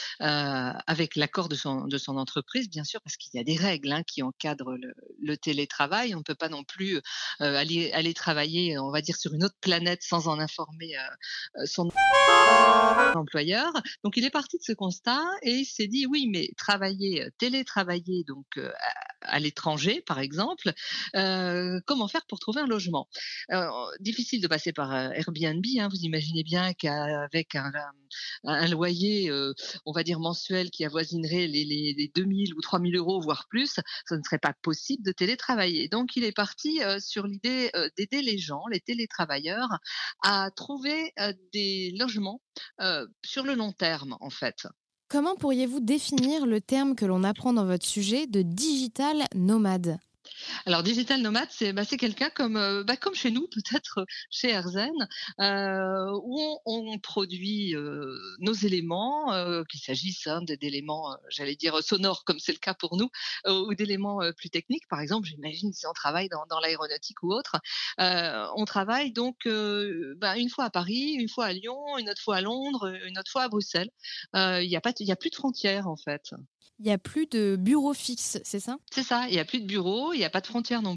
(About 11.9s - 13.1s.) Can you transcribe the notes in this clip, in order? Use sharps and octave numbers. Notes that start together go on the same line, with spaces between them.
G5
C#5 C6
F4 G#4 A4
A3 A#3 G5
B3 C#4 A#4 B4